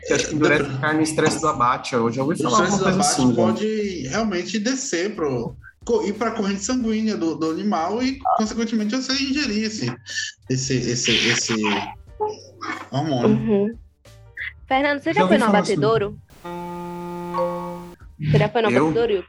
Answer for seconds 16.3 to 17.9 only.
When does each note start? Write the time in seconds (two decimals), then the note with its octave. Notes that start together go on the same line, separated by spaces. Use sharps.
16.45 F3
17.34 C5 A#5 C#6